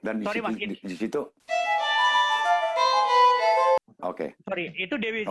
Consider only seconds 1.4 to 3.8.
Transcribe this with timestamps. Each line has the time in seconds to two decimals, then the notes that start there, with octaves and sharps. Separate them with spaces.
1.49 E5 F5
1.65 G#5
1.81 D5 A5
1.97 B5
2.13 B5
2.29 A5
2.44 F5
2.61 E5
2.76 C5 B5
2.92 G#5
3.07 B4 B5
3.40 A4 E5
3.55 C5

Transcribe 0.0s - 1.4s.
Dan di Sorry situ, di, di situ,